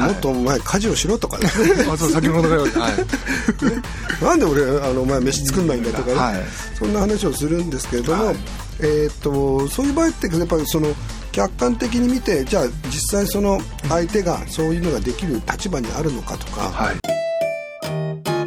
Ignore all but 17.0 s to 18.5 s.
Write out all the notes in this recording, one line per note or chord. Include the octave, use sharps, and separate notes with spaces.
E5 F5
D5
D#2 G#2 D#5
D2 F4 D#5 G#5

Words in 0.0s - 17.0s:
もっとお前家事をしろとか。ねあそう先ほどから。はい。なんで俺あのお前飯作んないんだとかね、はい。そんな話をするんですけれども、はいえーっとそういう場合ってやっぱりその客観的に見てじゃあ実際その相手がそういうのができる立場にあるのかとか、はい。